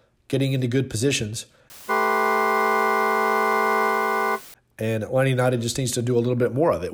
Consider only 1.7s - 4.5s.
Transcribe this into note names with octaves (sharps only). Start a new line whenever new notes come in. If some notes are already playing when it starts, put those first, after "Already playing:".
A3 G4 B4 C6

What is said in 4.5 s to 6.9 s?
And Atlanta United just needs to do a little bit more of it.